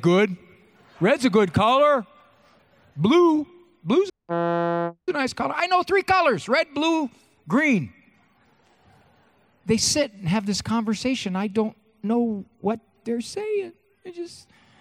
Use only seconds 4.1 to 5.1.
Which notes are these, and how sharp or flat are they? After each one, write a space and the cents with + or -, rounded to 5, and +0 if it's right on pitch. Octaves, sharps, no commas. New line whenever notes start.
F3 -45